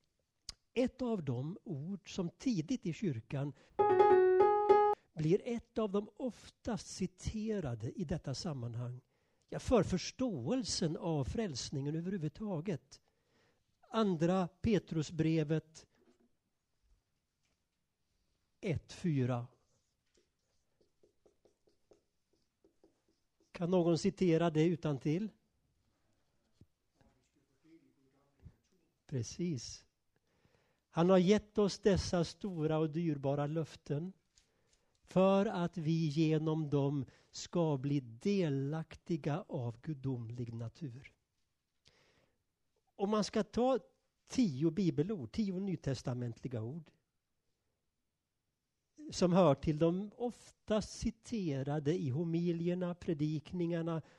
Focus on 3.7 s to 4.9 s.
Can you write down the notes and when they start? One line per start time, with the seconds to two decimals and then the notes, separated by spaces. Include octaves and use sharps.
3.79 G#4
3.89 F#4
3.99 G#4
4.10 F#4
4.40 G#4
4.69 G#4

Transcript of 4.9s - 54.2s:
blir ett av de oftast citerade i detta sammanhang. Ja, för förståelsen av frälsningen överhuvudtaget. Andra Petrusbrevet 1.4. Kan någon citera det utan till? Precis. Han har gett oss dessa stora och dyrbara löften för att vi genom dem ska bli delaktiga av gudomlig natur. Om man ska ta tio bibelord, tio nytestamentliga ord som hör till de oftast citerade i homilierna, predikningarna